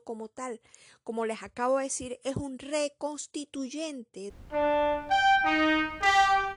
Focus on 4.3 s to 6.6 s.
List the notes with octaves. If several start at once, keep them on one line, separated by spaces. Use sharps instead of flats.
D4
G5
D#4
G4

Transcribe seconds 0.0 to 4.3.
como tal. Como les acabo de decir, es un reconstituyente